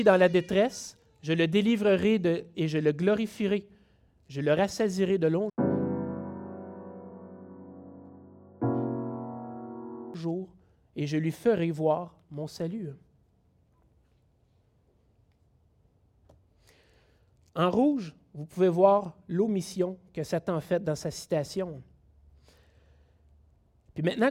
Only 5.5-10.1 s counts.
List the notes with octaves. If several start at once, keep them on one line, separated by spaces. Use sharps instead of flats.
F#2 C#3 E3 G3 B3
B2 A#3 C#4 E4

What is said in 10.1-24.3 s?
jours et je lui ferai voir mon salut. En rouge, vous pouvez voir l'omission que Satan fait dans sa citation. Puis maintenant